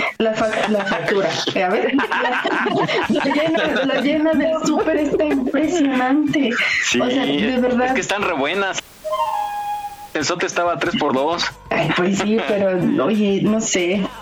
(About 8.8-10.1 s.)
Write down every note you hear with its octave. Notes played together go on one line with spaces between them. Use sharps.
D#5
C6
A#5
A5
G#5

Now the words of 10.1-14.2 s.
El sote estaba a 3 por 2 Ay, pues sí, pero oye, no sé.